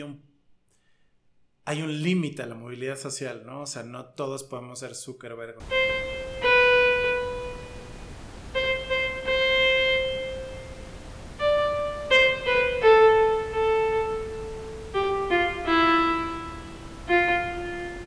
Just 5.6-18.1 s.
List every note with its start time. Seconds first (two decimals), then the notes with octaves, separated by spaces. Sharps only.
5.71 C5
6.42 B4
8.55 C5
8.90 C5
9.26 C5
11.40 D5
12.11 C5
12.46 B4
12.82 A4
13.52 A4
14.95 G4
15.31 F4
15.66 E4
17.09 F4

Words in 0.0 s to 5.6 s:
un hay un límite a la movilidad social, ¿no? O sea, no todos podemos ser Zuckerberg,